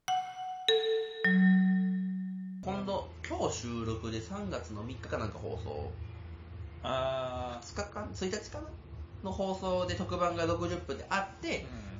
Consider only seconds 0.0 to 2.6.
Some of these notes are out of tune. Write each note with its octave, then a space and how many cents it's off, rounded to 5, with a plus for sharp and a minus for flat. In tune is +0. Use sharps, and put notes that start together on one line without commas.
F#5 +5
A4 +15
F#3 +20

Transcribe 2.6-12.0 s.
今度今日収録で3月の3日かなんか放送。あ2日か？1日かな？の放送で特番が60分であって、うん。